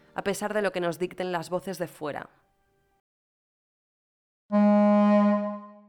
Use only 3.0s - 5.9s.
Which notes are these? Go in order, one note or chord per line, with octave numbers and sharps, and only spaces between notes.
G#3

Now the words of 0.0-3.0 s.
a pesar de lo que nos dicten las voces de fuera.